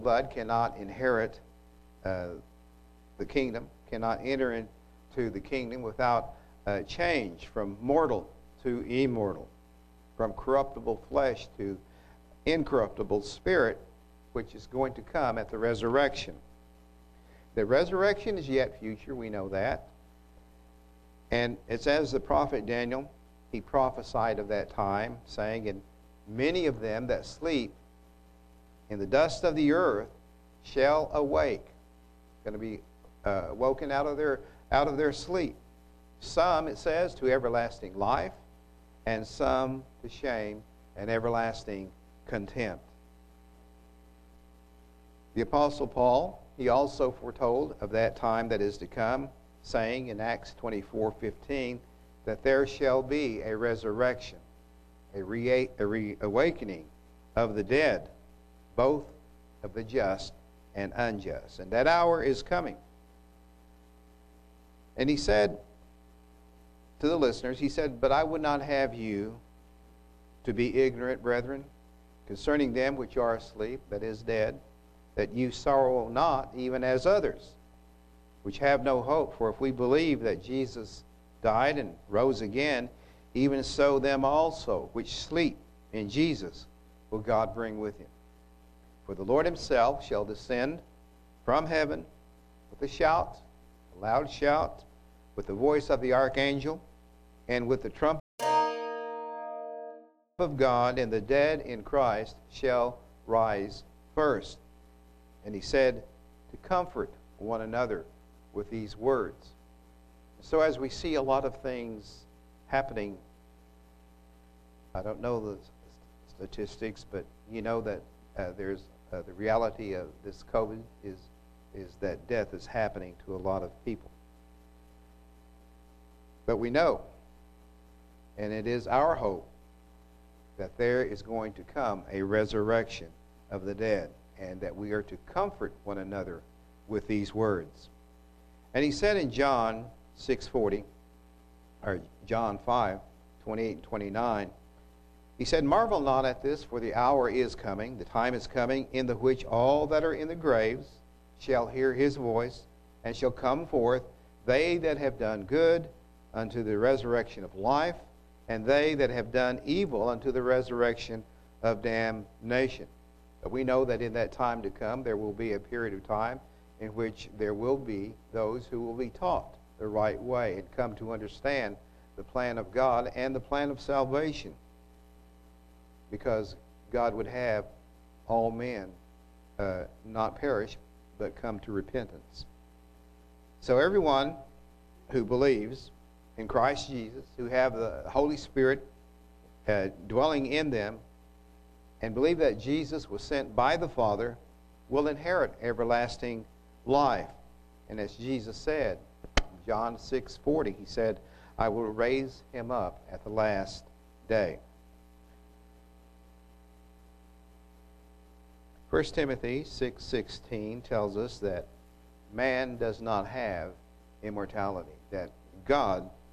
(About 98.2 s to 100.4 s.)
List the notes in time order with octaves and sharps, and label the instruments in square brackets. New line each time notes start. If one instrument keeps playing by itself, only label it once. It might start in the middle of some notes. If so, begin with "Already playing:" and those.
[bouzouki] A#3 D#4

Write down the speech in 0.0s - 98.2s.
blood cannot inherit uh, the kingdom, cannot enter into the kingdom without a change from mortal to immortal, from corruptible flesh to incorruptible spirit, which is going to come at the resurrection. The resurrection is yet future, we know that. And it's as the prophet Daniel, he prophesied of that time, saying, And many of them that sleep in the dust of the earth shall awake. Going to be uh, woken out of their out of their sleep. Some, it says, to everlasting life, and some to shame and everlasting contempt. The Apostle Paul he also foretold of that time that is to come, saying in Acts 24:15 that there shall be a resurrection, a, re- a reawakening of the dead, both of the just and unjust. And that hour is coming. And he said to the listeners, he said, But I would not have you to be ignorant, brethren, concerning them which are asleep, that is dead, that you sorrow not, even as others, which have no hope. For if we believe that Jesus died and rose again, even so them also which sleep in Jesus will God bring with him. For the Lord himself shall descend from heaven with a shout, a loud shout, with the voice of the archangel, and with the trump